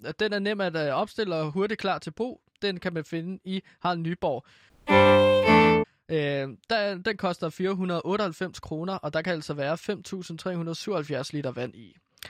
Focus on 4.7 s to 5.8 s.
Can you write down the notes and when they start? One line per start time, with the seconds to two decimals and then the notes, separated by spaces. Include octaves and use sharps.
4.88 G2 G3 D4 C5
5.44 E2 E3 A3 D4 A4